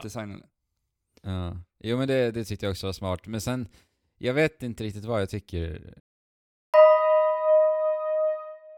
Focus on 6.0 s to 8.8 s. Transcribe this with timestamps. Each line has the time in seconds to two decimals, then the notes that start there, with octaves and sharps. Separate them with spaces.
6.74 D#5 B5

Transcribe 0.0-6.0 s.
designen. Ja. Jo men det, det tyckte jag också var smart. Men sen, jag vet inte riktigt vad jag tycker.